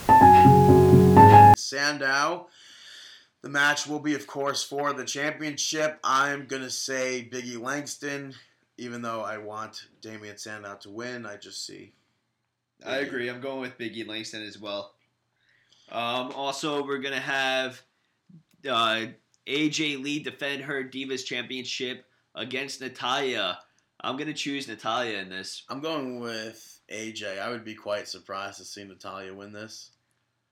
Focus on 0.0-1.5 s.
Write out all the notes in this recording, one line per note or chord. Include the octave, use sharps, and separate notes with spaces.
A5
F#2 G#5
C#3 F#3
F#2
C#3 F#3
G#2 A5
G#5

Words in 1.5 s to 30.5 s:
Sandow. The match will be, of course, for the championship. I'm going to say Biggie Langston, even though I want Damien Sandow to win. I just see. I agree. I'm going with Biggie Langston as well. Um, also, we're gonna have uh, AJ Lee defend her Divas Championship against Natalya. I'm gonna choose Natalya in this. I'm going with AJ. I would be quite surprised to see Natalya win this.